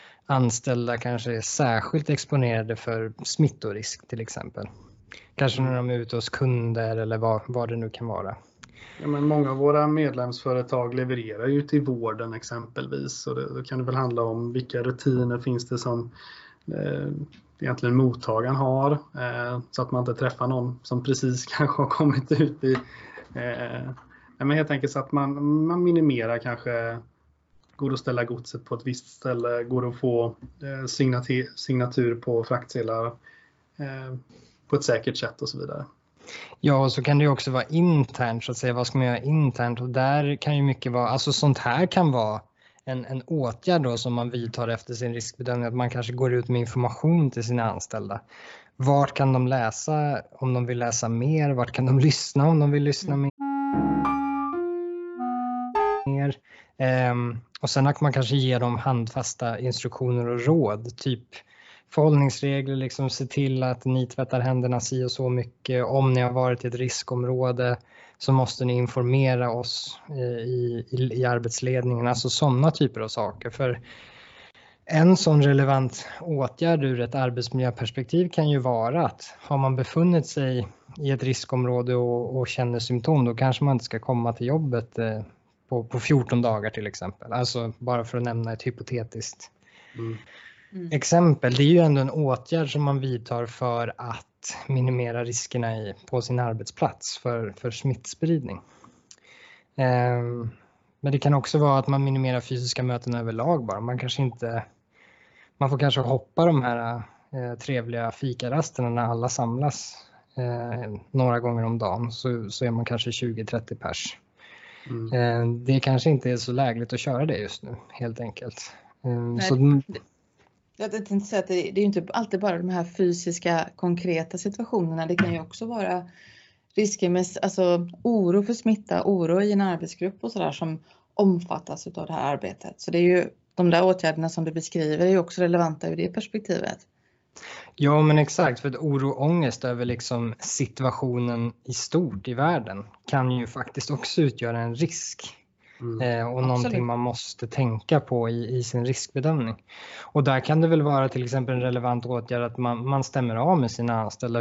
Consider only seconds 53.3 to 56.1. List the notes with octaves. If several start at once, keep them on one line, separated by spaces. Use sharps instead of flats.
C#4
C#2 D3 E3
D6
F4
B3
G#4 G5 A5